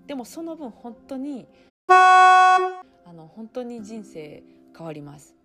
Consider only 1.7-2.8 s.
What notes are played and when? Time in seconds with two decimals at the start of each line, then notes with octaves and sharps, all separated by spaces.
1.90 F#4